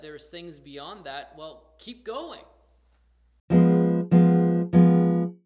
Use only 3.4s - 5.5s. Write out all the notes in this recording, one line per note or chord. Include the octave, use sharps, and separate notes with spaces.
F3 G#3 B3
F3 G#3 B3
F3 G#3 B3